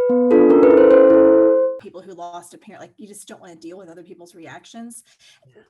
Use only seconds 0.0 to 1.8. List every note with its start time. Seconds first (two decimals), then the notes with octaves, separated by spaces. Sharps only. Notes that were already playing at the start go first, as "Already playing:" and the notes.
Already playing: B4
0.09 B3
0.31 D4 F4 A4
0.50 C#4 A#4
0.63 B4
0.70 E4 A4
0.77 C5
0.91 C#4 C5
1.10 E4 A4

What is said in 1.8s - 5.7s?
people who lost a parent. Like you just don't want to deal with other people's reactions. Yeah.